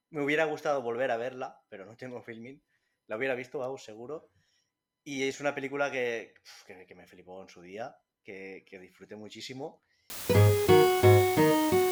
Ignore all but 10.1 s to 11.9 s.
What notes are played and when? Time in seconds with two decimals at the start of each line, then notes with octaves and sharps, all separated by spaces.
10.30 B4
10.34 G#2 G#4
10.68 D#3 F#4
11.03 G#2 F#4
11.37 D#3 D#4
11.72 F#4